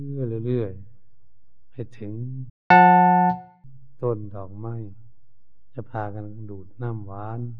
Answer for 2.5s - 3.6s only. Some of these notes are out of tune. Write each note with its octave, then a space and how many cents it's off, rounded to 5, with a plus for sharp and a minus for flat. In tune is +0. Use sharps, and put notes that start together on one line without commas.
F3 +35 F#5 -15 A5 +10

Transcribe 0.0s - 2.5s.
อยๆเรื่อยๆไปถึง